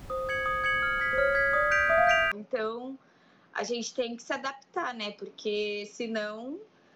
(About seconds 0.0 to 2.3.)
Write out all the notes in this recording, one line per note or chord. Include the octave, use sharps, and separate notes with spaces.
C5 D#6
G#6 C#7 F#7
D#6
G#6 C#7 F#7
F6
G#6 B6
C5
C#5 F6
G#6 B6
D5 D#6
G6 B6 D7 F7
E5 D#6
F5
E5 G6 B6 D7 F7